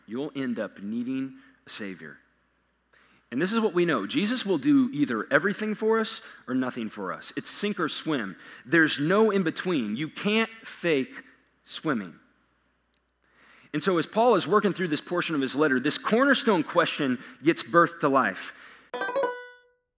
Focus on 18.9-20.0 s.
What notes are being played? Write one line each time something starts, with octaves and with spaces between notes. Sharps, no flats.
B3
G4
B4
C#5
B4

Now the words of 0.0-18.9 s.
You'll end up needing a Savior. And this is what we know Jesus will do either everything for us or nothing for us. It's sink or swim. There's no in between. You can't fake swimming. And so, as Paul is working through this portion of his letter, this cornerstone question gets birthed to life.